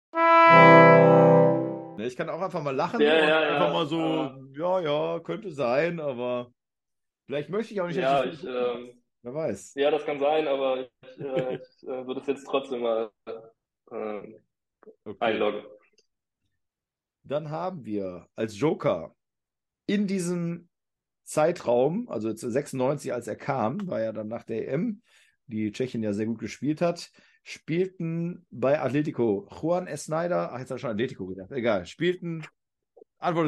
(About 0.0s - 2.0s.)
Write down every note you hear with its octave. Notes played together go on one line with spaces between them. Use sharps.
E4
C3 E3 G3